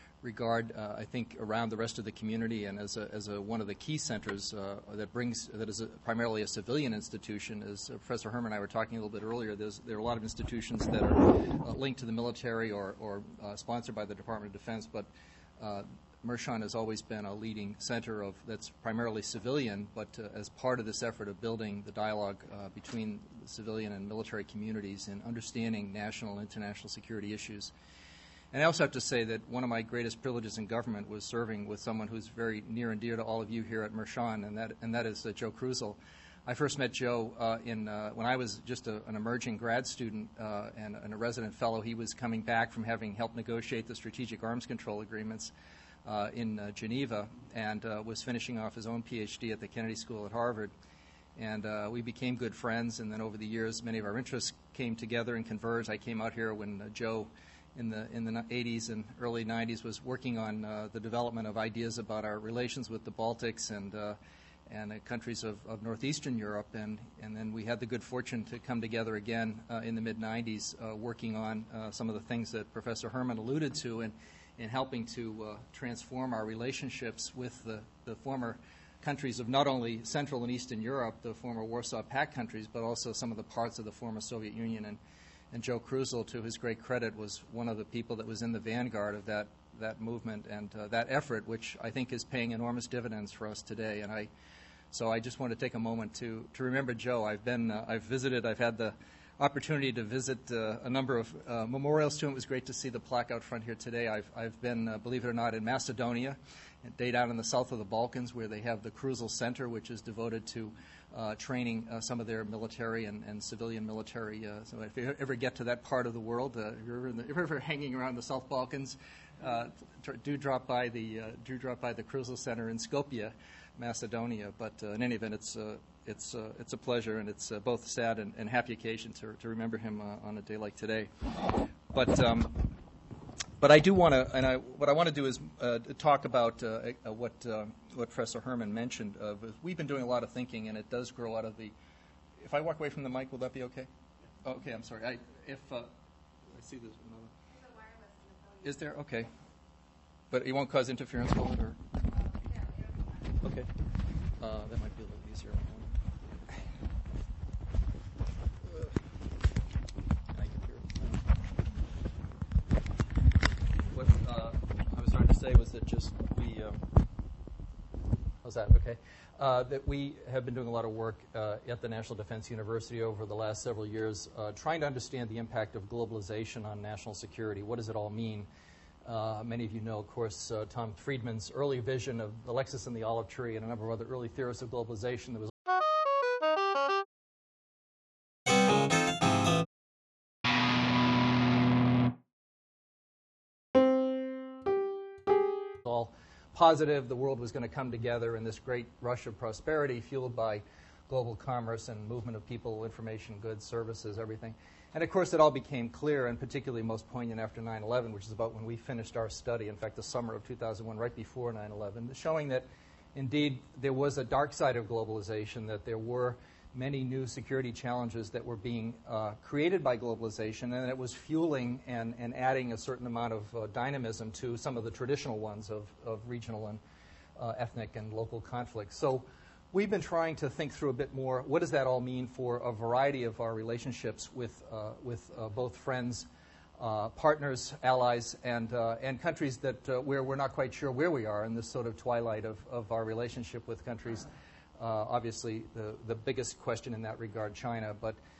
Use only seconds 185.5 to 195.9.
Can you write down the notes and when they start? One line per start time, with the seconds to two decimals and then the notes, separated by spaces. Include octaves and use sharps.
185.68 F#4
185.80 D#5
186.05 C#5
186.22 B4
186.42 D#4
186.56 G4
186.75 C#4
186.89 G4
188.46 G3 B3 C4 G4 C5 F#5
188.68 A#2 C#3 G#3
188.90 C4 D#4 F4 A4 C5
189.07 F5
189.21 G#2 C3 F3 C4 E4
189.45 A1 F3 E5 D#6
190.45 F2 B2
193.75 C4
194.66 G4
195.27 G4 G#4